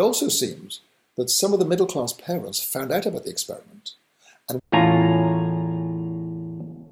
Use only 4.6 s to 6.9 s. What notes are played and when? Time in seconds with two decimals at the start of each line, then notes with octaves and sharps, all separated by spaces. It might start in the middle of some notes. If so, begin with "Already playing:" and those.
4.72 E2 A2 C#4 F4 G#5 A#5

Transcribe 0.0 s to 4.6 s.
also seems that some of the middle class parents found out about the experiment, and